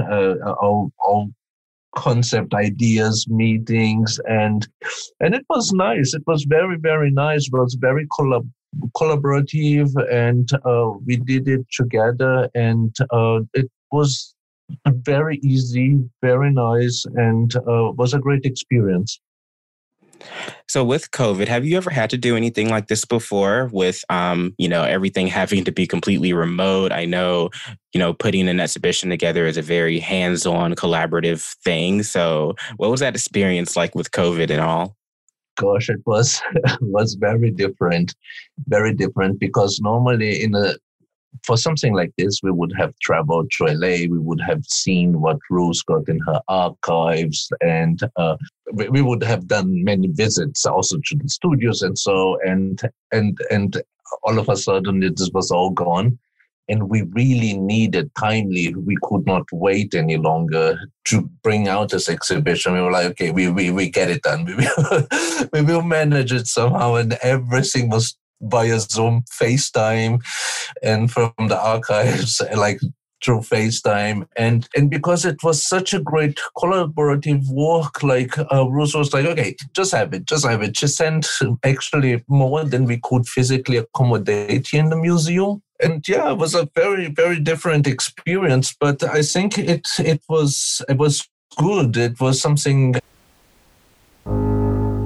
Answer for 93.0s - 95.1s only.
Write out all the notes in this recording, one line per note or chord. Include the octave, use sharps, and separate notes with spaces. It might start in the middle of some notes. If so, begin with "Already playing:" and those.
G#1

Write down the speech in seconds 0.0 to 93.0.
Uh, all, all concept ideas meetings and and it was nice. It was very very nice. It was very collab- collaborative and uh, we did it together and uh, it was very easy very nice and uh, was a great experience so with COVID, have you ever had to do anything like this before with um, you know, everything having to be completely remote? I know, you know, putting an exhibition together is a very hands-on collaborative thing. So what was that experience like with COVID and all? Gosh, it was was very different, very different because normally in a for something like this, we would have traveled to LA. We would have seen what Rose got in her archives, and uh, we, would have done many visits also to the studios and so. And and and all of a sudden, this was all gone, and we really needed timely. We could not wait any longer to bring out this exhibition. We were like, okay, we we, we get it done. We will, we will manage it somehow, and everything was via Zoom, FaceTime, and from the archives, like through FaceTime. And and because it was such a great collaborative work, like uh, was like, okay, just have it, just have it. She sent actually more than we could physically accommodate in the museum. And yeah, it was a very, very different experience. But I think it it was it was good. It was something.